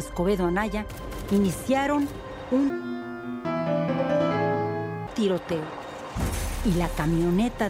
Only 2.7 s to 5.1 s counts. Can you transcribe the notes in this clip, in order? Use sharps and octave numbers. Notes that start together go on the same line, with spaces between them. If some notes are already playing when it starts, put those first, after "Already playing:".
Already playing: B2 F4
B2
B2
B2
E3 E4
E3 D4
E3 C4
C4
E3 D4
E4
A2 G#4
E3
A2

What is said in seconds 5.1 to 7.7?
tiroteo y la camioneta